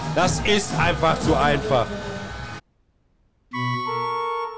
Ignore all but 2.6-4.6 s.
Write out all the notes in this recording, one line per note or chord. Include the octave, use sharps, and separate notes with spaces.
B2 B5 C#6
A4 A#4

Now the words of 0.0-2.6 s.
Das ist einfach zu einfach.